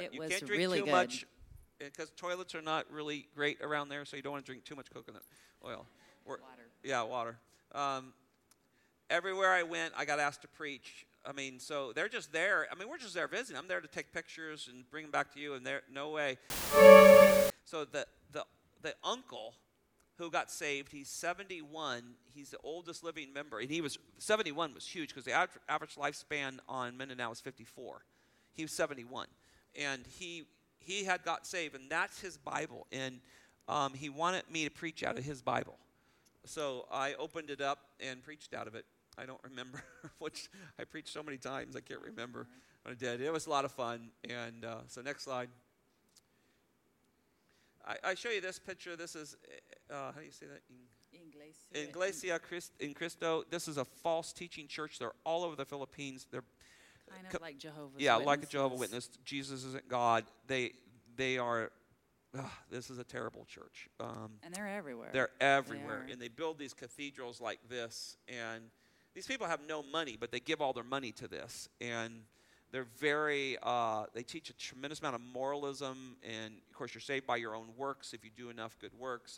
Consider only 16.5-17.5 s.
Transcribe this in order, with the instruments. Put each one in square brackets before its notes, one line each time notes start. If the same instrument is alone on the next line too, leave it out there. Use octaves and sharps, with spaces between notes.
[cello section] G3 A4 C#5 D5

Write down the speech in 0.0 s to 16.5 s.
It you can't drink really too good. much because toilets are not really great around there, so you don't want to drink too much coconut oil. Or, Water. Yeah, water. Um, everywhere I went, I got asked to preach. I mean, so they're just there. I mean, we're just there visiting. I'm there to take pictures and bring them back to you, and they're no way.